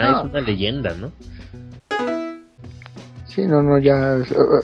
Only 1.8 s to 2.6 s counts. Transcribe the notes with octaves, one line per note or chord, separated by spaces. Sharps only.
G#4
B3
E4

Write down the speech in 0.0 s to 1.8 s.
es una leyenda, ¿no?